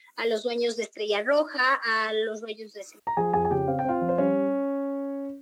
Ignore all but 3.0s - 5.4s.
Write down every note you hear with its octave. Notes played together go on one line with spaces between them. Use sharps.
A#5
F3 G#4 G#5
F2 G#4 G#5
G#5
C#3 G4 G5
C4 F5
G5
C4 F4 F5
F3
C5
G3 C#4 C#5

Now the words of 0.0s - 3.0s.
a los dueños de Estrella Roja, a los dueños de